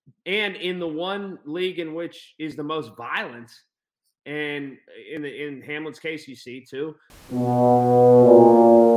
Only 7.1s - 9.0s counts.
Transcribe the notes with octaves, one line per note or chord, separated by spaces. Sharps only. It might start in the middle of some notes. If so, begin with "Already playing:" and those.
B2
A#2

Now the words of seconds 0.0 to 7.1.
and in the one league in which is the most violent, and in the in Hamlin's case, you see too,